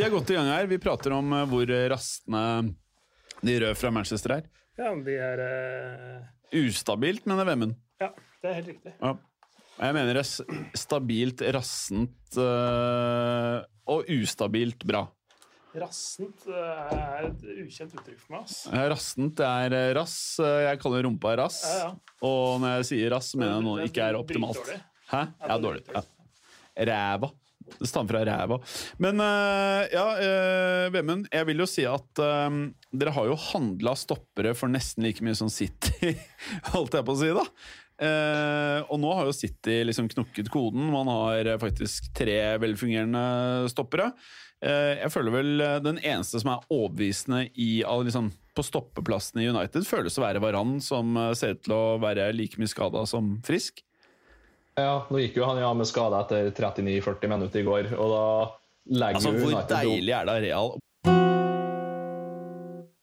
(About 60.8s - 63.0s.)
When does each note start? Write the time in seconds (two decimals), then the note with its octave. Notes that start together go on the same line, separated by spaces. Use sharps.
61.05 F3 C4 F#4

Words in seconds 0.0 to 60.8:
er godt i gang her. Vi prater om uh, hvor rastende de røde fra Manchester er. Ja, de er uh... Ustabilt, mener Vemund. Ja, det er helt riktig. Ja. Jeg mener det er stabilt, rassent eh, og ustabilt bra. Rassent eh, er et ukjent uttrykk for meg. ass. Eh, Rassent er eh, rass. eh, Jeg kaller rumpa rass. Ja, ja. Og når jeg sier rass, mener jeg noe ikke er optimalt. dritdårlig. Hæ? Ja, dårlig. Ja. Ræva. Det stammer fra ræva. Men eh, ja, uh, Vemund, jeg vil jo si at eh, dere har jo handla stoppere for nesten like mye som City, holdt jeg på å si, da. Eh, og nå har jo City liksom knukket koden. Man har eh, faktisk tre velfungerende stoppere. Eh, jeg føler vel eh, den eneste som er overbevisende i, liksom, på stoppeplassen i United, føles å være Varan, som eh, ser ut til å være like mye skada som frisk. Ja, nå gikk jo han ja med skade etter 39-40 minutter i går, og da legger Altså, Hvor Altså, hvor deilig er det av Real å